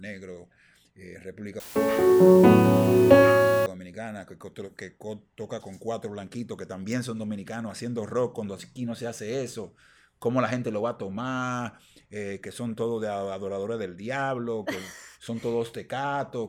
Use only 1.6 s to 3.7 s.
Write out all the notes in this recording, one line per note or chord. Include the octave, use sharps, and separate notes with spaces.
A3 C#4
F#4
F#3
A2 B3
C#4
F#4
C#4 F#4